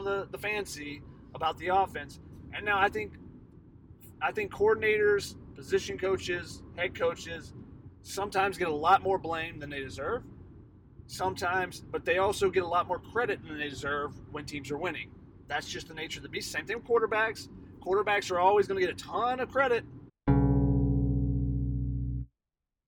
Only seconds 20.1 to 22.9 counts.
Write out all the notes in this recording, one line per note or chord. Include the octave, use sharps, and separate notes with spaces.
B1 C#3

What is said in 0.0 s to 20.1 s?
of the, the fans see about the offense. And now I think I think coordinators, position coaches, head coaches sometimes get a lot more blame than they deserve. Sometimes, but they also get a lot more credit than they deserve when teams are winning. That's just the nature of the beast. Same thing with quarterbacks. Quarterbacks are always going to get a ton of credit.